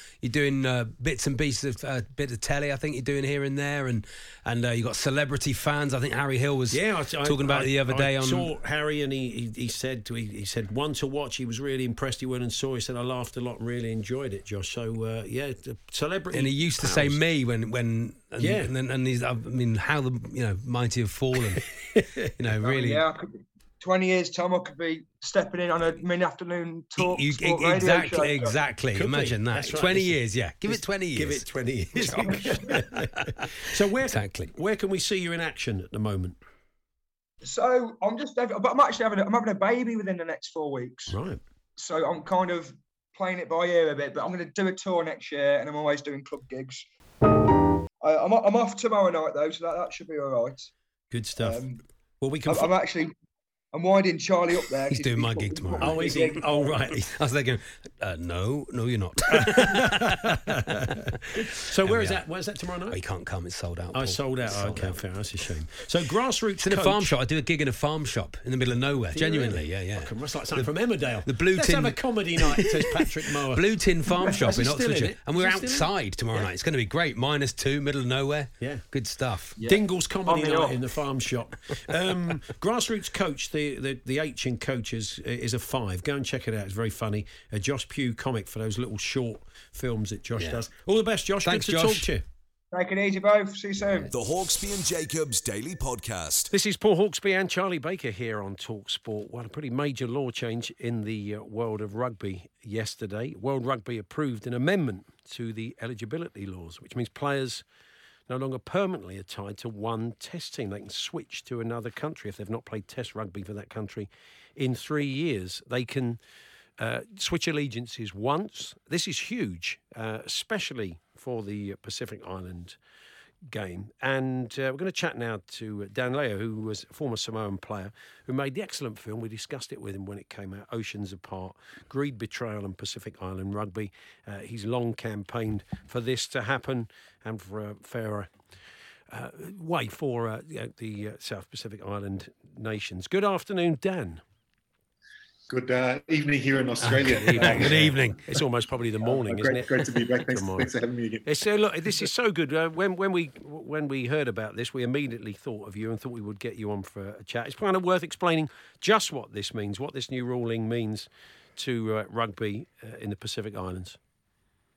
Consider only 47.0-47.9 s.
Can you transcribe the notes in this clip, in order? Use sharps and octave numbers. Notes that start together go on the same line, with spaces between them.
D1 B1 A3 G4 D#5 D#6
E2 G2 D4 G4 A#5